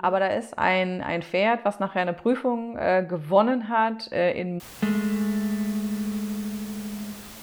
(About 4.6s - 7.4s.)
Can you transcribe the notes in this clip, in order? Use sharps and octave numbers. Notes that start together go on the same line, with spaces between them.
G#3 A3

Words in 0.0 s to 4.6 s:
Aber da ist ein, ein Pferd, was nachher eine Prüfung äh, gewonnen hat, äh, in